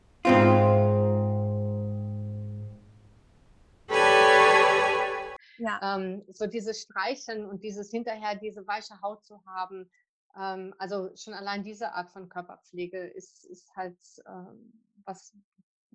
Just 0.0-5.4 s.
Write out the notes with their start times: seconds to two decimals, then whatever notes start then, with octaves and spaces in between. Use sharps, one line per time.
0.25 G#2 C4 F4
3.89 G4 A4 B4 C#5 D5 G#5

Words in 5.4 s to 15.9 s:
Ja, Ähm, so dieses Streicheln und dieses hinterher diese weiche Haut zu haben. Ähm, also schon allein diese Art von Körperpflege ist, ist halt ähm, was,